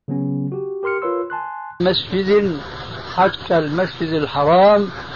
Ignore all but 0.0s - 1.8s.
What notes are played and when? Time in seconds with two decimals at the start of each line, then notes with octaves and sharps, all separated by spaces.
0.08 C#3 F#3 B3 C#4
0.52 F#4 G4
0.83 G4 A#4 C6 F6 C#7
1.02 F4 A#4 B4 C#5 C6 E6
1.30 G#5 A5 C6 F#6